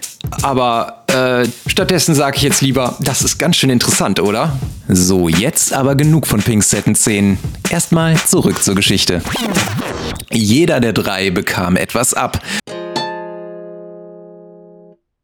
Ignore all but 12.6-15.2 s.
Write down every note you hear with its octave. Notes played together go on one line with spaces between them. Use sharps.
F3 G#3 G#4
A5